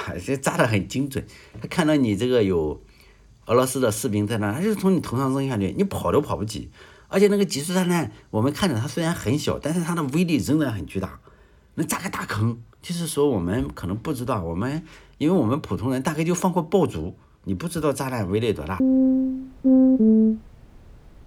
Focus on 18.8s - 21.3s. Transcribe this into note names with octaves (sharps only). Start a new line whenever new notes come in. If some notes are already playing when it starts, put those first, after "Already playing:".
Already playing: C4
C4
A3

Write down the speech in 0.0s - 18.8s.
这炸的很精准。他看到你这个有俄罗斯的士兵在那，他就从你头上扔下去，你跑都跑不及。而且那个集束炸弹，我们看着它虽然很小，但是它的威力仍然很巨大，能炸个大坑。就是说我们可能不知道，我们因为我们普通人大概就放过爆竹，你不知道炸弹威力多大。